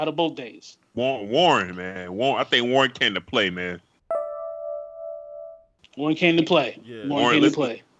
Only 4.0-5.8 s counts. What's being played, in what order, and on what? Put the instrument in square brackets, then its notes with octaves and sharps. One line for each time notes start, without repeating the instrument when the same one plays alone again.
[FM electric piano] D5 E5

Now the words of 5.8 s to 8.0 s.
Warren came to play. Yeah. Warren, Warren, came to play.